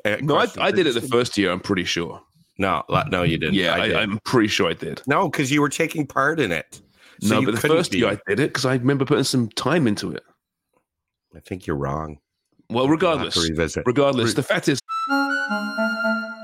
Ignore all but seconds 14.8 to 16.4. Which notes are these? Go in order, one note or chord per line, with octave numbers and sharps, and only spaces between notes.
E6
C#4 F6
F#6
G#3 F6
A3
A3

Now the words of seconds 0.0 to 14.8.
Uh, No, I. I did it the first year. I'm pretty sure. No, no, you didn't. Yeah, I. I'm pretty sure I did. no, because you were taking part in it. So no, but the first be. year I did it because I remember putting some time into it. I think you're wrong. Well, We'll regardless, revisit. regardless, Re- the fact is,